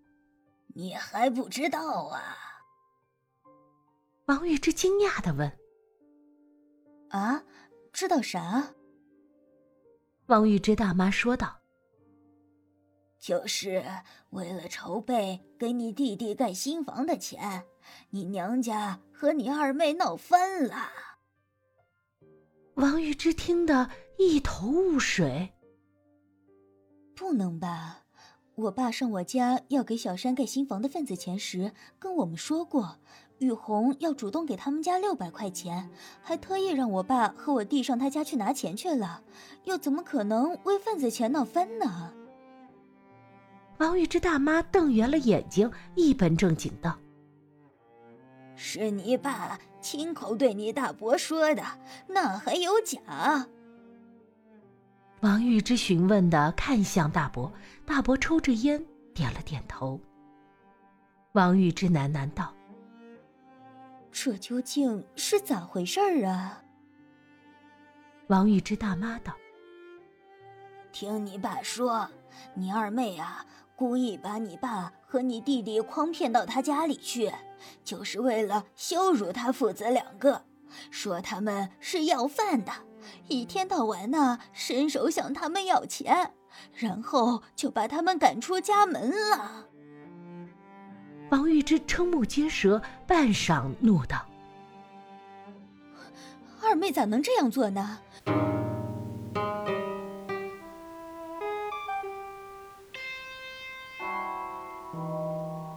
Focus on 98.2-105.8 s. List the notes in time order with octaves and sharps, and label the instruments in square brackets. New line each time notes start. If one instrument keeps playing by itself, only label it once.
[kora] G2 A#2 D#3 G#3
G#3
G3 D#5
G4
[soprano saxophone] E4
G#4
D6
G5
G4
[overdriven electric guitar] C5
[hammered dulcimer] G3 E4 F#4 [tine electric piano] A5
[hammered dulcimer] D#3 [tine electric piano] E3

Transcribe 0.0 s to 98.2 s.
：“你还不知道啊？”王玉芝惊讶的问：“啊，知道啥？”王玉芝大妈说道。就是为了筹备给你弟弟盖新房的钱，你娘家和你二妹闹翻了。王玉芝听得一头雾水。不能吧？我爸上我家要给小山盖新房的份子钱时，跟我们说过，雨红要主动给他们家六百块钱，还特意让我爸和我弟上他家去拿钱去了，又怎么可能为份子钱闹翻呢？王玉芝大妈瞪圆了眼睛，一本正经道：“是你爸亲口对你大伯说的，那还有假？”王玉芝询问的看向大伯，大伯抽着烟，点了点头。王玉芝喃喃道：“这究竟是咋回事儿啊？”王玉芝大妈道：“听你爸说，你二妹啊。”故意把你爸和你弟弟诓骗到他家里去，就是为了羞辱他父子两个，说他们是要饭的，一天到晚呢伸手向他们要钱，然后就把他们赶出家门了。王玉芝瞠目结舌，半晌怒道：“二妹咋能这样做呢？”